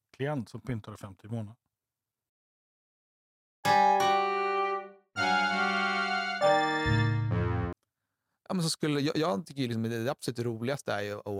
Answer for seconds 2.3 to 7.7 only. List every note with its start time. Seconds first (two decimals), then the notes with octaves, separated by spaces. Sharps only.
3.65 G3 G#5
4.00 F#4 G4
5.16 G2 F#3 F5 F#5 G#5 F6
5.49 G3 F#4 G4
6.41 D#3 A#3 D5 G5 A6
6.86 C#2 A2
7.30 F2